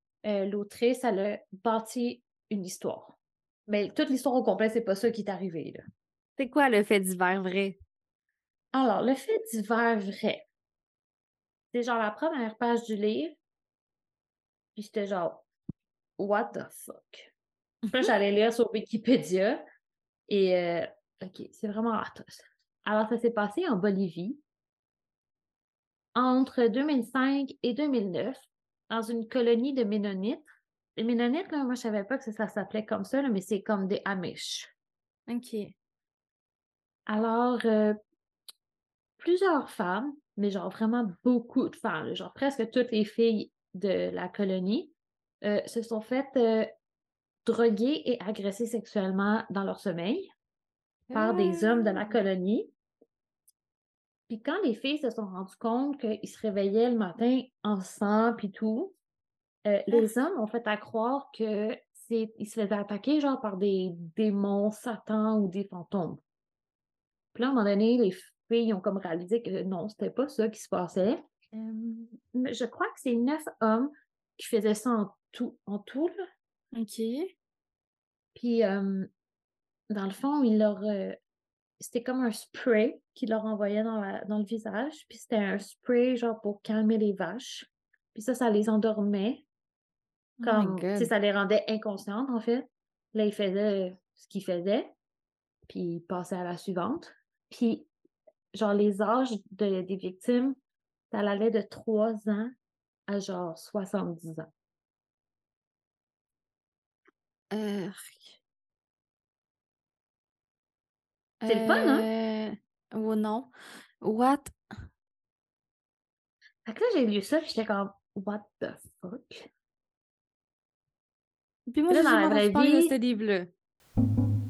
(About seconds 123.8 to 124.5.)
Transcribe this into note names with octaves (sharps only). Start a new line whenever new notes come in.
G#2 A#3 C4
G#2 B3 C#4